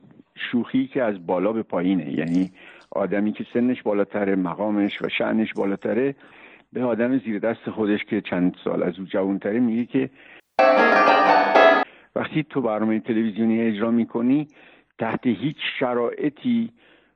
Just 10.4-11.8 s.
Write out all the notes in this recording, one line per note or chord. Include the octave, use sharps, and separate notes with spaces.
C4 D4 C#5 E5
A#3 C#4 G#4 A#4
F4 G4
G#4 C5 D5 G5 A#5
E3 B3 F4 F#5 A5
B3 C#4 D4 G#4 E5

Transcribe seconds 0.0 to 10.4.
شوخی که از بالا به پایینه. یعنی آدمی که سنش بالاتره مقامش و شعنش بالاتره به آدم زیر دست خودش که چند سال از او جوانتره میگه که